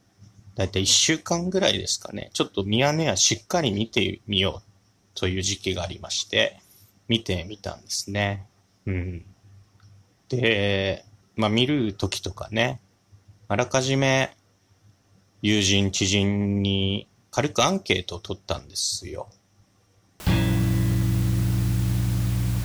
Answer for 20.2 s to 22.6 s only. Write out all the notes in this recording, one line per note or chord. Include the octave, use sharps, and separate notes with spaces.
A#1 F#2 E3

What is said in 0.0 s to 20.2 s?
だいたい一週間ぐらいですかね。ちょっとミヤネ屋しっかり見てみようという時期がありまして、見てみたんですね。うん。で、まあ見るときとかね、あらかじめ友人、知人に軽くアンケートを取ったんですよ。